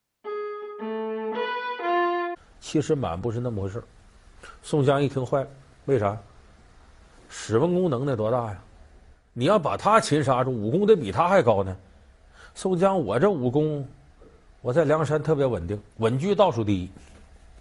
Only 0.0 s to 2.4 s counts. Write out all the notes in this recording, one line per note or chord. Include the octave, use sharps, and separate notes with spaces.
G#4
A3
B4
F4